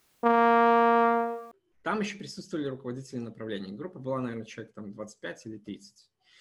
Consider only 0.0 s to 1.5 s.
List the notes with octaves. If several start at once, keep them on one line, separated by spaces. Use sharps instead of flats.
A#3